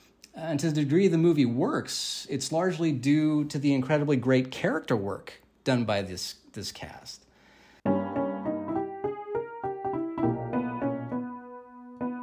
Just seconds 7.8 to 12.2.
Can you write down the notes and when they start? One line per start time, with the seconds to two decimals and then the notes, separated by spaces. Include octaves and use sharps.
7.85 G2 G3 A#3 C#4
8.16 C#4
8.45 D#4
8.68 E4
8.75 G4
9.04 G#4
9.35 A#4
9.63 G4
9.84 G4
9.93 E4
10.18 E4
10.23 B1 A#2 A#3 G4
10.53 B3
10.82 C#4
11.12 B3
12.01 B3